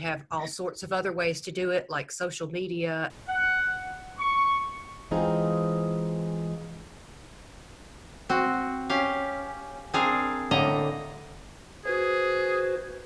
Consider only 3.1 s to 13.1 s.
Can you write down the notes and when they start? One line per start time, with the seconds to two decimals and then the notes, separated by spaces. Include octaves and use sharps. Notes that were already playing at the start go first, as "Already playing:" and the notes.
3.28 F#5
4.18 C#6
5.11 E3 G#3 C4 D#4 F4 G#4
8.29 C4 F#4
8.90 C#4 G4 F5
9.94 C4 D4 G#4 A#4 F5
10.51 A2 D3 A#3 D#5 A#5
11.86 F#4 G#4 B4 C5